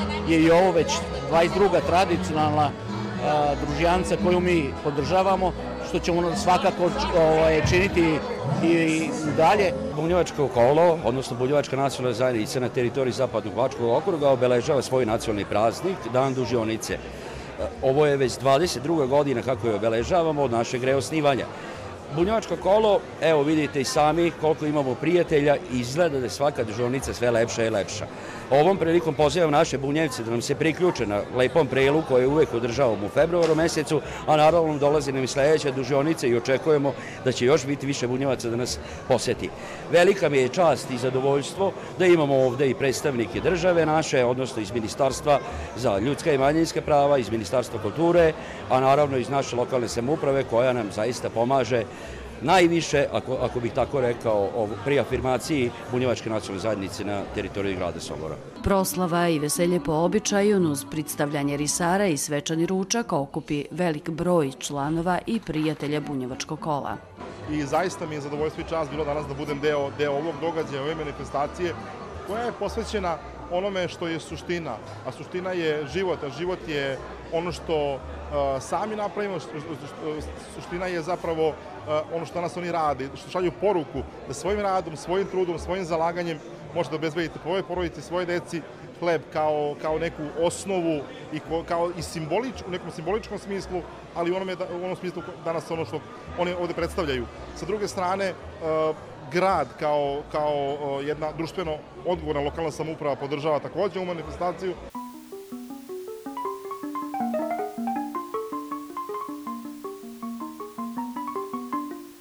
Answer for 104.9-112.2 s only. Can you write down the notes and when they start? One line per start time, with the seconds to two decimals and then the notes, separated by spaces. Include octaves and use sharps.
104.95 B3 B5
105.14 D#4
105.32 G4
105.52 B3
105.70 C#4
105.89 F#4
106.08 A4
106.26 C#4
106.37 B5
106.45 G4 C6
106.65 G4
106.71 C#6
106.83 D4
106.95 C6
107.02 D4
107.14 G5
107.20 A#3 F#5
107.34 D#5
107.39 D#4 E5
107.51 F5
107.59 G#4 F#5
107.78 A#3
107.87 G5
107.96 D4 G#5
108.15 F4 C6
108.34 A4 C#6
108.52 D4 C6
108.71 D4 C#6
108.90 F4
108.97 C6
109.09 G#4
109.14 C6
109.21 C#6
109.29 D4
109.46 A#3 C6
109.65 D4
109.84 G4 C#6
110.03 A#3
110.22 A#3 C#6
110.40 D#4 C6
110.60 G#4 C#6
110.78 A#3 C6
110.97 B3 A#5
111.16 D4 B5
111.28 C#6
111.36 G4 C6
111.53 B3 C#6
111.73 D4 C6
111.91 F4